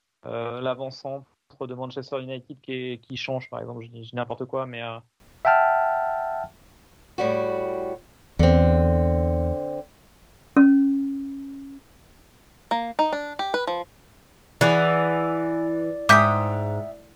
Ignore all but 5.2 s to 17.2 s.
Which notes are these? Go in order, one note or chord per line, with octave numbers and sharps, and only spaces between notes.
E5 F#5 G5 A5 F6
A2 G3 F#4
E2 D3 C4
C#4
A#3
D#4
D4
G4
B4
F3
E3 G#4 D5 F#5 G#5
G#2 E5 G5 D6 D#6 G6 B6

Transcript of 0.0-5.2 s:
euh l'avant-centre de Manchester United qui, change, par exemple, je dis, n'importe quoi, mais